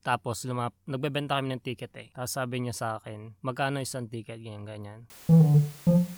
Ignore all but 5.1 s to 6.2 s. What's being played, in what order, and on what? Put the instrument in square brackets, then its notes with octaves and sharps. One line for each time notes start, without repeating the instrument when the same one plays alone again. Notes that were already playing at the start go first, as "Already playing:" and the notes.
[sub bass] E3
D3
F3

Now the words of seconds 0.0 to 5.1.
Tapos, lumap, nagbebenta kami ng ticket eh. Tapos sabi niya sa akin, magkano isang ticket, ganyan, ganyan.